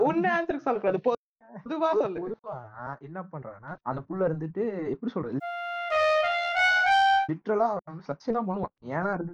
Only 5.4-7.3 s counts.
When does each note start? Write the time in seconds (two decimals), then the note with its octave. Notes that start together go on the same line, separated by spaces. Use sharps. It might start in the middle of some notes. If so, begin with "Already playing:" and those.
Already playing: F5
5.90 D#5
6.23 F5
6.54 F#5
6.86 G5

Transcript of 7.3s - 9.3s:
லிட்டரலா சச்சின் தான் பண்ணுவான். ஏன்னா